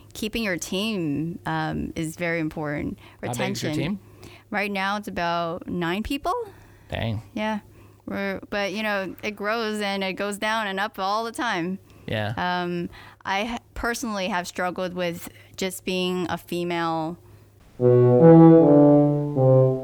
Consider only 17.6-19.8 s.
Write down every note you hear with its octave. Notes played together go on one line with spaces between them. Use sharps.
B2
E3
D3
C3